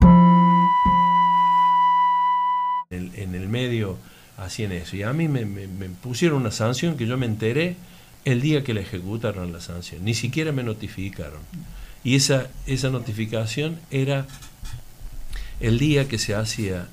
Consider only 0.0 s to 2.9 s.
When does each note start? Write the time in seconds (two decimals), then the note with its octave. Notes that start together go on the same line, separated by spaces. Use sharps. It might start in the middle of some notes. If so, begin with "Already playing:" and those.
0.02 F3 E4 B5
0.85 F3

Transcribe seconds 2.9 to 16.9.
el, en el medio hacían eso. Y a mí me, pusieron una sanción que yo me enteré el día que la ejecutaron la sanción. Ni siquiera me notificaron. Y esa, esa notificación era el día que se hacía